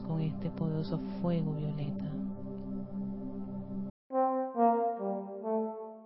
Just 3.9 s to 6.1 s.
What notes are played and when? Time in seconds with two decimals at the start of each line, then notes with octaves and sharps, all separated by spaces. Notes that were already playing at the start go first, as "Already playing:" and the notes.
4.13 C4
4.57 A#3
4.99 G3
5.44 A3